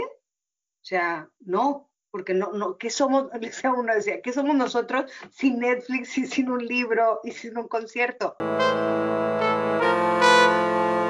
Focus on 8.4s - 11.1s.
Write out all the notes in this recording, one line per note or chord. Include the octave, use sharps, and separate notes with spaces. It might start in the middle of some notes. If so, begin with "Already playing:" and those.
Already playing: A2 E3 G#3
C5
A4
A2 F3 A3 A#4
B4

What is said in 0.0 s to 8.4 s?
O sea, no, porque no, no, ¿qué somos? Uno decía, ¿qué somos nosotros sin Netflix y sin un libro y sin un concierto?